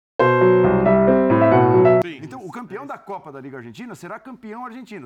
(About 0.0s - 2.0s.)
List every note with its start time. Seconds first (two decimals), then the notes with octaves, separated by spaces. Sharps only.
0.19 B2 C5
0.41 F#3
0.64 C2
0.85 G3 E5
1.07 C4
1.30 A2
1.41 E5
1.51 B2 F#5
1.74 F#3
1.85 E5